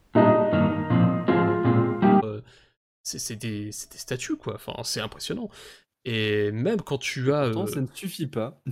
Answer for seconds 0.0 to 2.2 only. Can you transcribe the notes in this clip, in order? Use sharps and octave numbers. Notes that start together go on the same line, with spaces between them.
A#2 G3 D4 D#4
G2 D#3 A#3
A#2 F3 C4
G#2 F3 G#3 C4 F4
A#2 G#3 C4
G3 A#3 D#4 G4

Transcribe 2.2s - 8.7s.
euh, c'est c'est des, des statues, quoi. Enfin, c'est impressionnant. Et même quand tu as. Pourtant, euh, ça ne suffit pas.